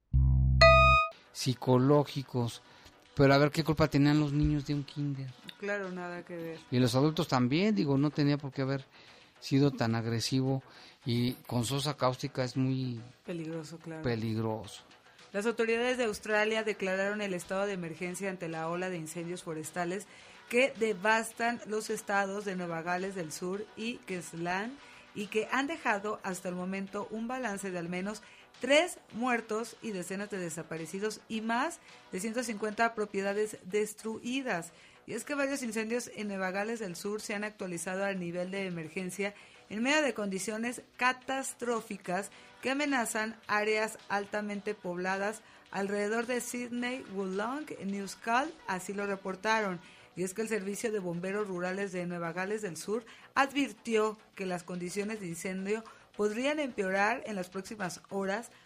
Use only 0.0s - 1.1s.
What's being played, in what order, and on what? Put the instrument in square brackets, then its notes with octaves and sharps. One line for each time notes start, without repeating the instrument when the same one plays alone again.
[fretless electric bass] C2
[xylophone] E5 [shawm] D#6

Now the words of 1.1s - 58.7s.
psicológicos. Pero a ver qué culpa tenían los niños de un kinder. Claro, nada que ver. Y los adultos también, digo, no tenía por qué haber sido tan agresivo y con sosa cáustica es muy peligroso, claro. Peligroso. Las autoridades de Australia declararon el estado de emergencia ante la ola de incendios forestales que devastan los estados de Nueva Gales del Sur y Queensland y que han dejado hasta el momento un balance de al menos tres muertos y decenas de desaparecidos y más de 150 propiedades destruidas. Y es que varios incendios en Nueva Gales del Sur se han actualizado al nivel de emergencia en medio de condiciones catastróficas que amenazan áreas altamente pobladas alrededor de Sydney, Wollong, Newscal, así lo reportaron. Y es que el Servicio de Bomberos Rurales de Nueva Gales del Sur advirtió que las condiciones de incendio podrían empeorar en las próximas horas